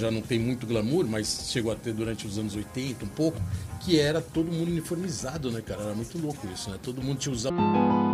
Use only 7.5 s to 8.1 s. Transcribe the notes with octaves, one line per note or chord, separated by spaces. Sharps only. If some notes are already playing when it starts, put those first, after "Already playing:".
Already playing: F3
G#2 A5
B3 G#5
B4